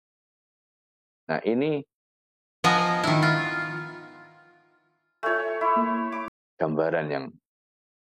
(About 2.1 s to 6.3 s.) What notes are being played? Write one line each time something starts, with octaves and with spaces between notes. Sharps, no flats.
F3 B3 D#5 G#5 A#5
D#3 E4
F4
A3 F4 C#5 E5 G#5
E4 E5 C6 D6
A#3
D6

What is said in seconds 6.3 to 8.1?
gambaran yang